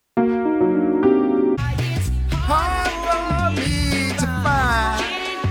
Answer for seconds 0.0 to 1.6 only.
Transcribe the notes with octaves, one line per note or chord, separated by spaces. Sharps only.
A#3 F#4
D#4
F#3
D4
C4 G4